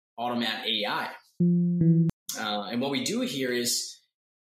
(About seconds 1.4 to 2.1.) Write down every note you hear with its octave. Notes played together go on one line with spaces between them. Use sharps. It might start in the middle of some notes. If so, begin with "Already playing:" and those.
Already playing: F3
E3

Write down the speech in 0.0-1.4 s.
Automat AI.